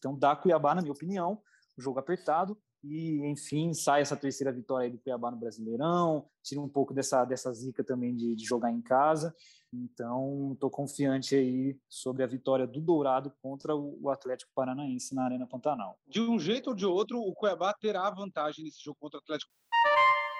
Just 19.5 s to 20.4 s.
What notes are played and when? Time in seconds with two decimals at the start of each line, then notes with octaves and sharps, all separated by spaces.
19.73 A#5
19.85 D5
19.96 C6